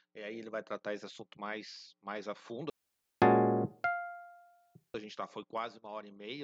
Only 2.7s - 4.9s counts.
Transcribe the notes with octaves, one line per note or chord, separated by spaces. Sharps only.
A#2 G#3 C#4 F#4 G#4 A5
F5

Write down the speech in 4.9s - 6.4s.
A gente tá, foi quase uma hora e meia.